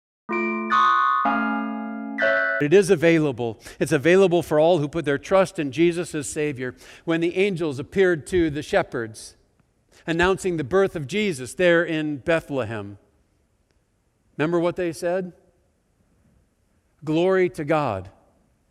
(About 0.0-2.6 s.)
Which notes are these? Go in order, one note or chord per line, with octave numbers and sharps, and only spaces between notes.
A3 F4 D7
C6 C#6 D#6 F#6 A6
A3 C#4 F5 G#5 F6
C#5 E5 F#6 G6 A6 B6